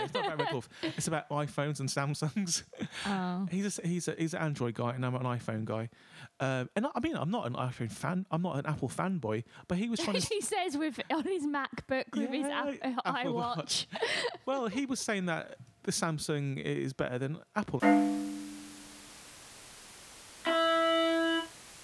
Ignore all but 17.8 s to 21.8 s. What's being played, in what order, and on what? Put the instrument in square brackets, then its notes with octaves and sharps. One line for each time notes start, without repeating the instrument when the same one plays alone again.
[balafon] G#3 D4 B4 E5 F5
[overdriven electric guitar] E4